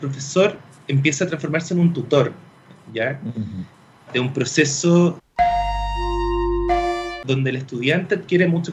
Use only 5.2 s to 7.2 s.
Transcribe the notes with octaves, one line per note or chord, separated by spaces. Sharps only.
G1 F5 A#5
F4
D5 F5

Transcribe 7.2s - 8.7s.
donde el estudiante adquiere mucho